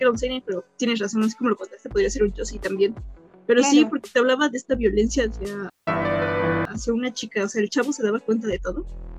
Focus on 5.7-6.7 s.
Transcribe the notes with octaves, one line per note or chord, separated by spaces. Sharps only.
G1 G2 E3 E5
D5
B4
G1 E3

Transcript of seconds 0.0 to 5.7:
era un seinen, pero tienes razón, así como lo contaste, podría ser un Josie también. Pero sí, Claro. porque te hablaba de esta violencia hacia,